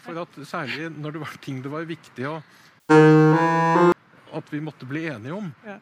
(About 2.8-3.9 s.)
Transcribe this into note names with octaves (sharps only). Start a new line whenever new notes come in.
D#3
E3
F3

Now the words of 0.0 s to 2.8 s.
For at særlig når det var ting det var viktig å,